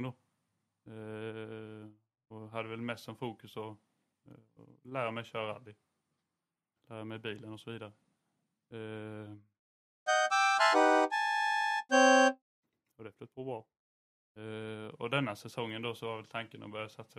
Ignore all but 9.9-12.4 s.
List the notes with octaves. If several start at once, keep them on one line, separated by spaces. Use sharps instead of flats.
D#5 F#5 G6
G5 D6 E6
E5 G#5 A5 C6 F6 F#6
D#4 G4 B4 F#5
G#5 A5
C4 C#5 G6